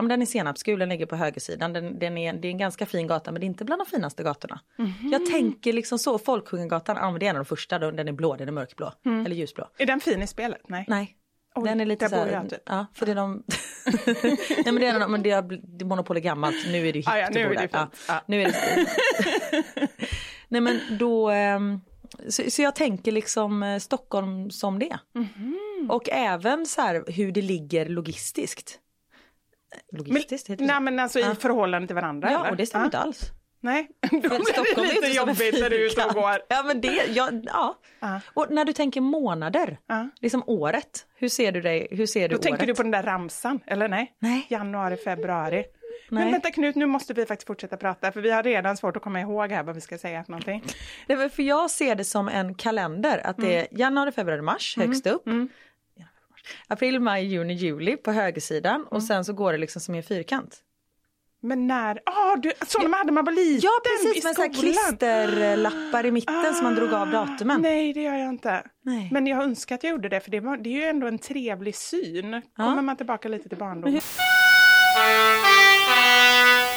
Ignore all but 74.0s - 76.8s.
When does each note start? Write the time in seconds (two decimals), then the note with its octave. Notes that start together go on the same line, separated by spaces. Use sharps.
74.19 F#5
74.95 A3
75.43 G4
75.88 B3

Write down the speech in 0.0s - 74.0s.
men den är senapsgul, den ligger på högersidan, den, den är, det är en ganska fin gata men det är inte bland de finaste gatorna. Jag tänker liksom så, Folkungagatan, ja men det är en av de första, då, den är blå, den är mörkblå, eller ljusblå. Är den fin i spelet? Nej. Nej. Oj, den är lite så här, typ. ja för det är de, nej men det är, men det är, det monopol är gammalt, nu är det ju Ah, ja, nu är det. Ja. nu är det Nej men då, ehm, så, så jag tänker liksom eh, Stockholm som det. Mhm. Och även så här hur det ligger logistiskt. Men, Logistiskt heter det nej men alltså i Ja. förhållande till varandra Ja, eller? och det stämmer inte alls. Nej, då blir Stockholm det är lite jobbigt när du är ute och går. Ja men det, ja, ja. Ja. Och när du tänker månader, Ja. liksom året, hur ser du dig, hur ser du Då året? tänker du på den där ramsan, eller nej? Nej. Januari, februari. Nej. Men vänta Knut, nu måste vi faktiskt fortsätta prata, för vi har redan svårt att komma ihåg här vad vi ska säga för någonting. Nej, men för jag ser det som en kalender, att det är januari, februari, mars högst upp. Mars. April, maj, juni, juli på högersidan och sen så går det liksom som en fyrkant. Men när, ah, du, sådana hade man var liten Ja precis, med så här skolan. klisterlappar i mitten som man drog av datumen. Ah, Nej, det gör jag inte. Nej. Men jag önskar att jag gjorde det, för det, var, det är ju ändå en trevlig syn. Kommer man tillbaka lite till Men barndomen.